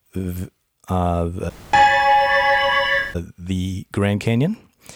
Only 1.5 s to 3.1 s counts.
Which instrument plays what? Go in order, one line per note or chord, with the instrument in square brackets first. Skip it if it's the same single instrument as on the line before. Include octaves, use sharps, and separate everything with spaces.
[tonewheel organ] C#5 B5 [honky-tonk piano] G#5 [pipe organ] A6